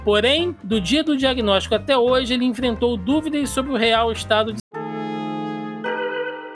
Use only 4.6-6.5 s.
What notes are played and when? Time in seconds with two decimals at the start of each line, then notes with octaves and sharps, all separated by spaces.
4.74 D#3 F3 A3 G#4 A4
5.84 D#4 G4 A4 B4